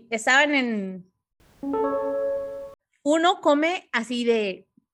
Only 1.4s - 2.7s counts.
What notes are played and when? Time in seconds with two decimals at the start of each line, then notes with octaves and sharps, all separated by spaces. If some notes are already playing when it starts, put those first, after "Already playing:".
1.63 C#4
1.73 A4
1.84 C#5